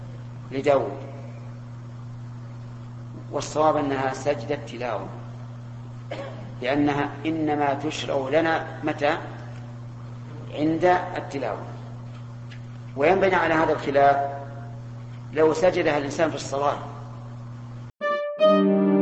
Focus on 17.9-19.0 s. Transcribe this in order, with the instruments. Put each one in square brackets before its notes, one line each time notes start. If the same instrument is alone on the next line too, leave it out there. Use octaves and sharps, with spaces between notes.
[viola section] D5
D#3 G3 D4 D#5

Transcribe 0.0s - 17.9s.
لداود. والصواب أنها سجدة تلاوة لأنها إنما تشرع لنا متى؟ عند التلاوة. وينبني على هذا الخلاف لو سجدها الإنسان في الصلاة.